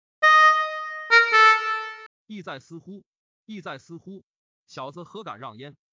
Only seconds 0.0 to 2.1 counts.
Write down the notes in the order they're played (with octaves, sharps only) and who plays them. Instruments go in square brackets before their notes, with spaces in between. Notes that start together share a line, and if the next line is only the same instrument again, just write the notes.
[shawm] D#5
A#4
A4